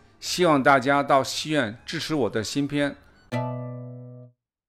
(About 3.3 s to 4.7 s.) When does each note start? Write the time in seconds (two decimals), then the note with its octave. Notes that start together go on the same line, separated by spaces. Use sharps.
3.32 B2 D5 E5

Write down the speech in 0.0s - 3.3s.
希望大家到戏院支持我的新片